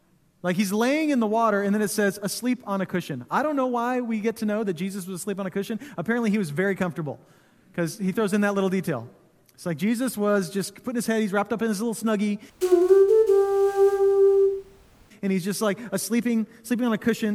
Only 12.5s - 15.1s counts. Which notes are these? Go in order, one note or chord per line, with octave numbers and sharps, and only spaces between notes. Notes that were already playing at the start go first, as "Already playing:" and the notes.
F#4
F4
F#4
G4
A4
G4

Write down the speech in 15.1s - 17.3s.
and he's just like a sleeping, sleeping on a cushion.